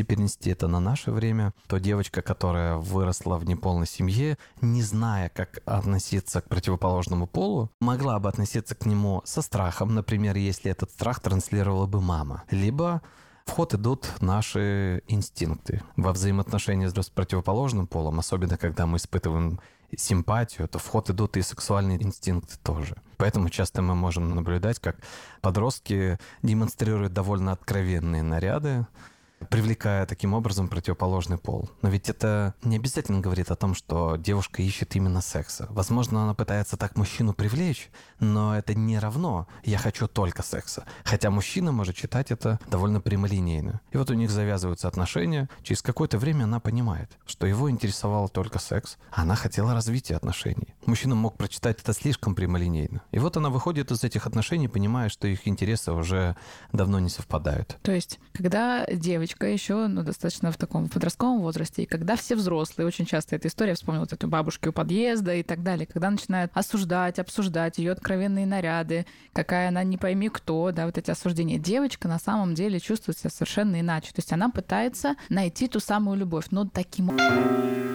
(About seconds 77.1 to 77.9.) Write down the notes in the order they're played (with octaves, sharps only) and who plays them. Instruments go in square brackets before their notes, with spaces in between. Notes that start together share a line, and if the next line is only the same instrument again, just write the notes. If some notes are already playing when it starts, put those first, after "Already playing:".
Already playing: [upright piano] C3
[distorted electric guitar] F5
[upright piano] B2
C3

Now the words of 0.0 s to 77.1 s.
перенести это на наше время, то девочка, которая выросла в неполной семье, не зная, как относиться к противоположному полу, могла бы относиться к нему со страхом, например, если этот страх транслировала бы мама. Либо в ход идут наши инстинкты. Во взаимоотношении с противоположным полом, особенно когда мы испытываем симпатию, то в ход идут и сексуальные инстинкты тоже. Поэтому часто мы можем наблюдать, как подростки демонстрируют довольно откровенные наряды, привлекая таким образом противоположный пол. Но ведь это не обязательно говорит о том, что девушка ищет именно секса. Возможно, она пытается так мужчину привлечь, но это не равно «я хочу только секса». Хотя мужчина может читать это довольно прямолинейно. И вот у них завязываются отношения. Через какое-то время она понимает, что его интересовал только секс, а она хотела развития отношений. Мужчина мог прочитать это слишком прямолинейно. И вот она выходит из этих отношений, понимая, что их интересы уже давно не совпадают. То есть, когда девочка девочка еще, ну, достаточно в таком подростковом возрасте, и когда все взрослые, очень часто эта история, вспомнила вот эту бабушку у подъезда и так далее, когда начинают осуждать, обсуждать ее откровенные наряды, какая она не пойми кто, да, вот эти осуждения. Девочка на самом деле чувствует себя совершенно иначе. То есть она пытается найти ту самую любовь, но таким